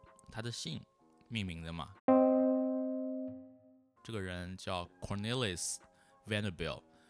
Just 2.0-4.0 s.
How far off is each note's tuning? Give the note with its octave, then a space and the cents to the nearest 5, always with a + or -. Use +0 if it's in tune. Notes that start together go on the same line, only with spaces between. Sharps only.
C4 +0 D#5 +0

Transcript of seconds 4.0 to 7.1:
这个人叫 Cornelius Vanderbilt，